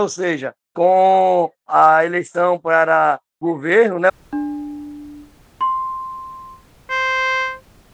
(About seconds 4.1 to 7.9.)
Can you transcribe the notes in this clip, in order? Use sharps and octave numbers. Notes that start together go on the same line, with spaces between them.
D4
C6
C5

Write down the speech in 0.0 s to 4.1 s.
Ou seja, com a eleição para governo, né?